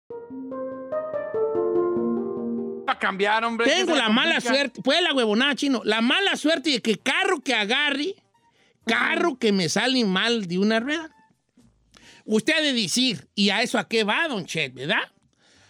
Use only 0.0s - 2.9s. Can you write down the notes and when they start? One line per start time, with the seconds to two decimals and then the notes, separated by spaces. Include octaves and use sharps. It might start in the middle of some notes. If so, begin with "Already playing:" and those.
0.10 A#4
0.30 C4
0.52 C5
0.72 C5
0.92 D#5
1.14 D5
1.34 A4
1.55 F4
1.75 F4
1.96 A#3
2.17 G4
2.37 A#3
2.58 G4